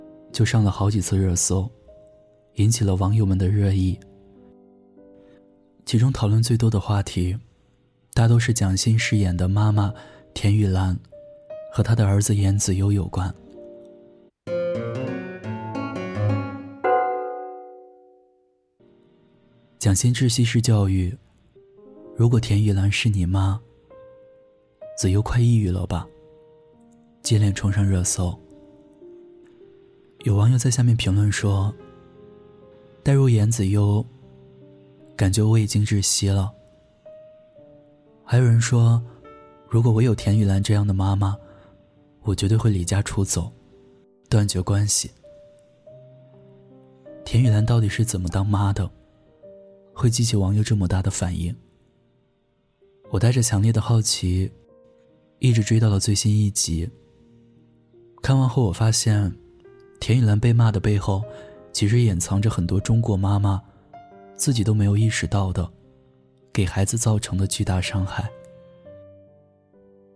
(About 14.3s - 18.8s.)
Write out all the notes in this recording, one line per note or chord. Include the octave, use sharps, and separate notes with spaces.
F3
A#2
C3
F#3
A2
C#4
F#3
G#2
C#4
D4 F#4 A4 B4 C5 F#5